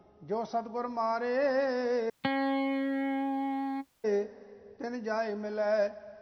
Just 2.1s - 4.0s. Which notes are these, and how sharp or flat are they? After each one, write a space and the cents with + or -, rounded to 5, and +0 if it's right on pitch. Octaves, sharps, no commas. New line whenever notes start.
C#4 -35